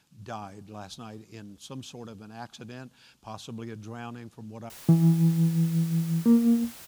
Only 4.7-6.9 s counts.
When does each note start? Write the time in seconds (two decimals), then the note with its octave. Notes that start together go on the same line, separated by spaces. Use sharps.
4.89 E3
6.26 A#3